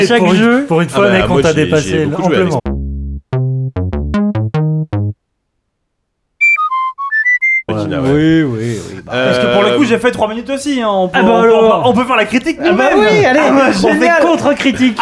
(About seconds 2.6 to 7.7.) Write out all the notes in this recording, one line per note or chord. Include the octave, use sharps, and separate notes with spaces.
C#2
C3
F#2
D2
G#3
A2
D#3
G#2
D7
D#6
C6
C#6
A6
B6
C7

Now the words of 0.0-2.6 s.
chaque pour une- jeu. Pour une Ah fois, bah, mec, on t'a dépassé amplement.